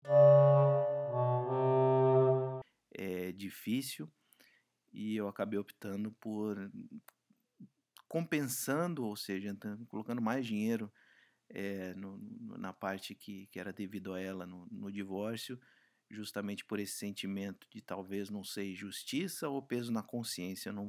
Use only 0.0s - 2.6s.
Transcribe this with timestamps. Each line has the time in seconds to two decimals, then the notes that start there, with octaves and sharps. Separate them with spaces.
0.05 C#3 D4
1.06 B2
1.44 C3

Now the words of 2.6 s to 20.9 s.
é, difícil e eu acabei optando por compensando, ou seja, colocando mais dinheiro é, no, na parte que, que era devido a ela no, no divórcio, justamente por esse sentimento de talvez não ser justiça ou peso na consciência, eu não